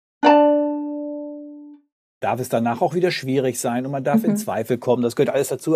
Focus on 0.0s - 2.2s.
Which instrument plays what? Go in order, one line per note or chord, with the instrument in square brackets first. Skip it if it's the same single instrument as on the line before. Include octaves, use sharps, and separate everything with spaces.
[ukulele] D4 D5 A5